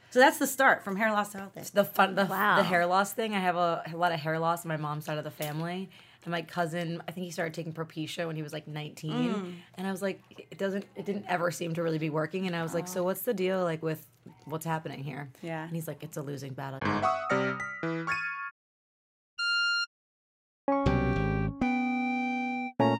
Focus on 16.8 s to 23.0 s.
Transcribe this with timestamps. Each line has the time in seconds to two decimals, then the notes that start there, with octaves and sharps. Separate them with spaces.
16.81 G1 G#2
17.02 E5 F#5 C#6 D#6 E6
17.30 C3 G3 D5 F6 A#6 C#7
17.60 B6
17.83 E3
18.07 C#6 F6 G#6 A6 C#7 D#7
19.38 F6
20.68 C#4 C#6
20.86 C2 B2 F#3 G4
21.16 G#1
21.61 B3 G5
22.80 A#2 A3 C#4 A#5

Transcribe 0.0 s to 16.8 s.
So that's the start from hair loss to healthy. The fun, the, Wow. the hair loss thing. I have a, a lot of hair loss on my mom's side of the family. And my cousin, I think he started taking Propecia when he was like 19. Mm. And I was like, it doesn't, it didn't ever seem to really be working. And I was like, so what's the deal like with what's happening here? Yeah. And he's like, it's a losing battle.